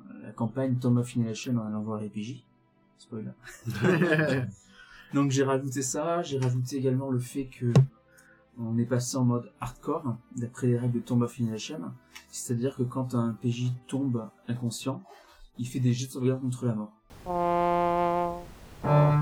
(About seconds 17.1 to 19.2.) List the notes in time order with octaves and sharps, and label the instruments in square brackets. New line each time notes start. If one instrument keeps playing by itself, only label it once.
[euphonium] F3
[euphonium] F#2 [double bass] D3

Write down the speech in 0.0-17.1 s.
la campagne Tomb of Annihilation en allant voir les PJ. Spoiler. Donc j'ai rajouté ça, j'ai rajouté également le fait que on est passé en mode hardcore d'après les règles de Tomb of Annihilation, c'est-à-dire que quand un PJ tombe inconscient, il fait des jets de sauvegarde contre la mort.